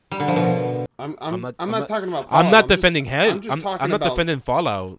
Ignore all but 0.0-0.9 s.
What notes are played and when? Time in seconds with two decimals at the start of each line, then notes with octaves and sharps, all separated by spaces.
0.11 G3
0.20 D3
0.28 F3
0.36 B2